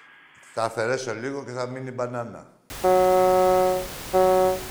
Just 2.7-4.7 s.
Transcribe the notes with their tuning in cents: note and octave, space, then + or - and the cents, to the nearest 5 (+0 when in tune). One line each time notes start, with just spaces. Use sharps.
F#3 -5
F#3 +5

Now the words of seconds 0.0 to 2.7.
Θα αφαιρέσω λίγο και θα μείνει μπανάνα.